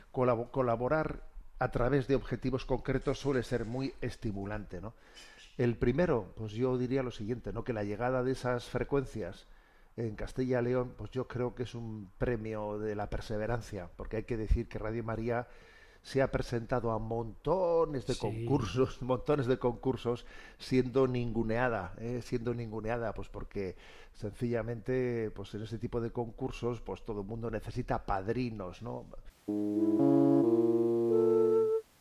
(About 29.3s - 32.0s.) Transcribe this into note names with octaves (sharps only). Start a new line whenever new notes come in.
G#2
E4
C#3
A#2
A4